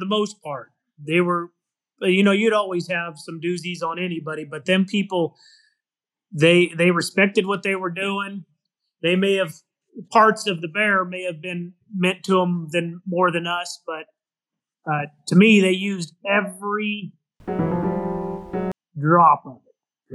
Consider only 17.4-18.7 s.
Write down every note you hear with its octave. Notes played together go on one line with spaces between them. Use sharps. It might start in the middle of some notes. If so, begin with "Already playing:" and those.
F#3 G#3
E3 F#3
F3
F3 G3
F#3 G#3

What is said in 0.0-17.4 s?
most part. They were, uh, you know, you'd always have some doozies on anybody, but them people, they they respected what they were doing. They may have parts of the bear may have been meant to them than more than us, but uh, to me, they used every